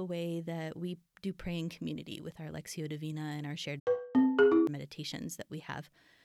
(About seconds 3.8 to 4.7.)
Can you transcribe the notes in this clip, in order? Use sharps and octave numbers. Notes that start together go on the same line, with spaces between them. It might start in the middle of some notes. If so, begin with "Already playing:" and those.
B4
C4
G#4
E4